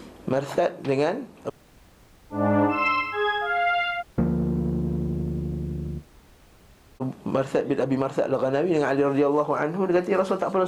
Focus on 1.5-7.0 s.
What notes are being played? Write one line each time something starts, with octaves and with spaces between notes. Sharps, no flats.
G#2 D4
C6 E6 E7
G#4 G#6
F5
D2 F3 A#3